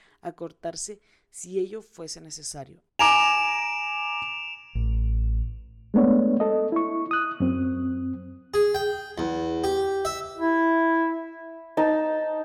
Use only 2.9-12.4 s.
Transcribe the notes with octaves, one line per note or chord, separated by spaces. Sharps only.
G#5 A#5 D6 D7 E7 F7
A1
G#3 A3 B3 D4 C#5
A4 D#5
E4 C#6
D#6 F#6
F#2 C4
G#4
G5
E2
G4
E5
E4
D#4 A5